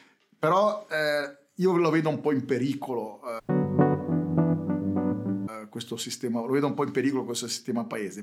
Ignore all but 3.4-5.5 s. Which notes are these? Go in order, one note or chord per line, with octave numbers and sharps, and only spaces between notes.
D3 F#3 B3 F#4
G2
D3 F#3 B3 F#4
F#2
E3 B3 D4
F#2
E3 B3 D4
G2
F#3 B3 D4
G2
F#3 B3 D4
A2
G3 D4